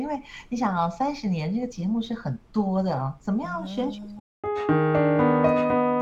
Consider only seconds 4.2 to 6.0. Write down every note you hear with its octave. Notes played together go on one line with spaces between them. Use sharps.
G#4
D#3
D4
B3
D#5
B3